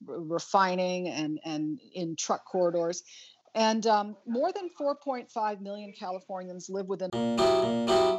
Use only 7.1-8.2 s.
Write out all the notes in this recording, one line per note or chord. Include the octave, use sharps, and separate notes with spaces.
A#2
F#3 B3 E4 G4
A#2
F#3 B3 E4 G4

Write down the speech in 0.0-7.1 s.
refining and, and in truck corridors. And um, more than 4.5 million Californians live within